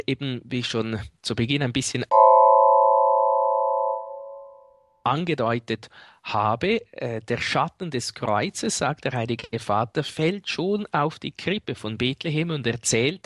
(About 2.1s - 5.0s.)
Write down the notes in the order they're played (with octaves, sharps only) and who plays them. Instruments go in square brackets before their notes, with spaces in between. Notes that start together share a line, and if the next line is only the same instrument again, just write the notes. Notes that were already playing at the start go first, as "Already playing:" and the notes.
[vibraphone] C5 C#5 E5 A5 B5 C6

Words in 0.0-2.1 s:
eben, wie ich schon zu Beginn ein bisschen